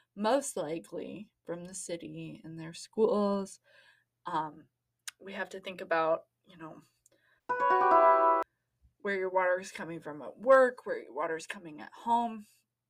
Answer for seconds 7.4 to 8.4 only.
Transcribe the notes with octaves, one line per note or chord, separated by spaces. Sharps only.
B4
C#5
F#4
G4
E4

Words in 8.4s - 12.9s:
where your water is coming from at work, where your water is coming at home.